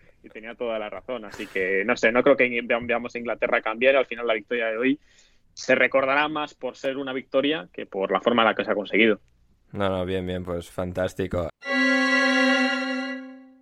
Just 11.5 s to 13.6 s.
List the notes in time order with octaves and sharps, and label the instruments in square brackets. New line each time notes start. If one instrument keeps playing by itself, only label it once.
[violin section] C4 C#5 F6 B6